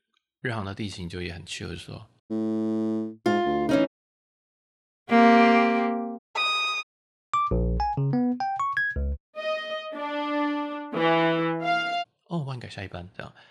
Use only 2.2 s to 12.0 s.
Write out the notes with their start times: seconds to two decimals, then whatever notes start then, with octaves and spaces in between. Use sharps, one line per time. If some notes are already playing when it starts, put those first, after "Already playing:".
2.30 A2
3.26 G#2 F4
3.45 D2
3.69 E3 C#4 D#4
5.10 A#3 C4 G4
6.36 D#6
7.34 D6
7.51 A#1
7.80 G#5
7.97 C#3
8.13 B3
8.40 G5
8.60 C#6
8.77 G#6
8.96 C#2
9.39 D#5
9.95 D4
10.94 E3
11.63 F5